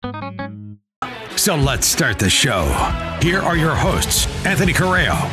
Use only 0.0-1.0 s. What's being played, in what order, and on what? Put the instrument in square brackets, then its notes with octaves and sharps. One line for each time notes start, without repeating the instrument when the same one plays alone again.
[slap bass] G#2 [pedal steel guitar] B3
[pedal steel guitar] D#4
[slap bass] F#3 [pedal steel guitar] C#4
[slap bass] G#2 [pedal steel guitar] C#4